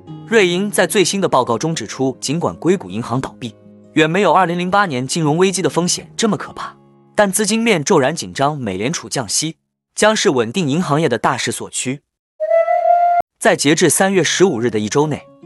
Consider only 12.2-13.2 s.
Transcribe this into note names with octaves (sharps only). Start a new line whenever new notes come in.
D#5
E5
F5
F5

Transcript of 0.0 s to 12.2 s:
瑞银在最新的报告中指出，尽管硅谷银行倒闭 远没有2008年金融危机的风险这么可怕，但资金面骤然紧张，美联储降息将是稳定银行业的大势所趋。